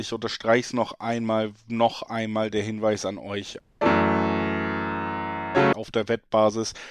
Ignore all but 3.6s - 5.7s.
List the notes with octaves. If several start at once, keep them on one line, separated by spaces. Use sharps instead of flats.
F#2 E3 A3 D5
C#3 F#3 A3 C#5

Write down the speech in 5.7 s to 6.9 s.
Auf der Wettbasis